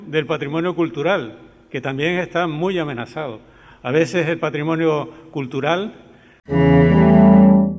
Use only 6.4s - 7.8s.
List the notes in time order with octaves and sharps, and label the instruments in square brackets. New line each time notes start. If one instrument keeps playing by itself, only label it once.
[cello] E2 E3 [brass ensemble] C#3
[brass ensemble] G3 A3 C#4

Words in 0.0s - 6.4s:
del patrimonio cultural, que también está muy amenazado. A veces el patrimonio cultural,